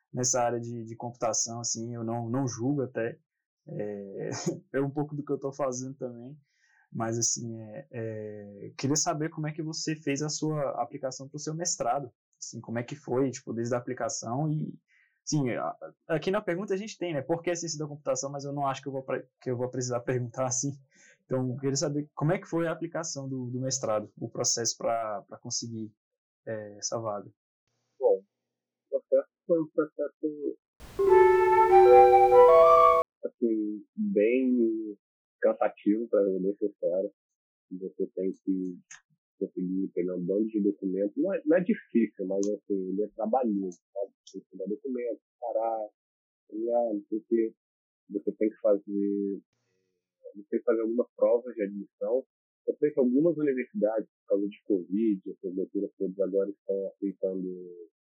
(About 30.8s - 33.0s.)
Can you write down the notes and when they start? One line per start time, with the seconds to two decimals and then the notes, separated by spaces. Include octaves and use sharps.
30.99 G4
31.07 F#4 A4
31.70 F#4 G5
31.85 B4
32.32 B4 B5
32.48 E5 C#6
32.62 D6
32.76 C#6